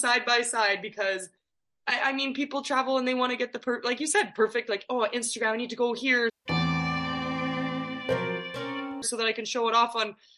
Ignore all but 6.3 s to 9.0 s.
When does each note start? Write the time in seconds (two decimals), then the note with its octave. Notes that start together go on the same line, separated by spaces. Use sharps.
6.49 E2 A2 C4 D5
8.09 F3 F#3 A#4 C5
8.54 C4 C#4 A#4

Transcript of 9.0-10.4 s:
so that I can show it off on